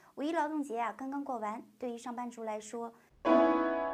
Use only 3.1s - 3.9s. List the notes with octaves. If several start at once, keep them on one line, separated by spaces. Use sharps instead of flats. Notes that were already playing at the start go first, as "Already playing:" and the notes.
B3 C#4 D#4 E4 B4 C#5